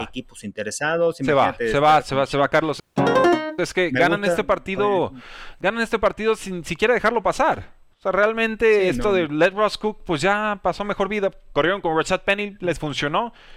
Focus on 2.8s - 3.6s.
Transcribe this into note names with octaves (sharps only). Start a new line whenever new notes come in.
C#2 C#3 F#3
A#4
C5
F4
D#4